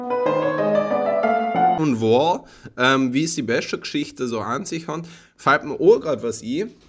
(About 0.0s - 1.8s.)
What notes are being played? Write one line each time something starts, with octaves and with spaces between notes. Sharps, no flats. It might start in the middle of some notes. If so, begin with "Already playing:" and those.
Already playing: B3
B4
D#3 C5
C#5
G#3 D#5
D5
B3 D5
E5
A3 F5
F3 F#5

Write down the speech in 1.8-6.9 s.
und wahr, ähm, wie es die beste Geschichte so an sich hat, fällt mir auch gerade was ein.